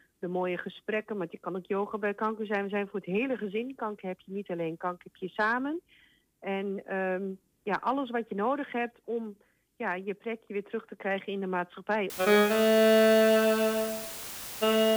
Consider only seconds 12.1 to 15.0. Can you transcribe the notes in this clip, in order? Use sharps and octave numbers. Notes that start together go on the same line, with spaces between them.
F#3
G#3
A3
A3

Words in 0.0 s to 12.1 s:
de mooie gesprekken. Want je kan ook yoga bij kanker zijn. We zijn voor het hele gezin. Kanker heb je niet alleen, kanker heb je samen. En ehm, ja, alles wat je nodig hebt om ja, je plekje weer terug te krijgen in de maatschappij.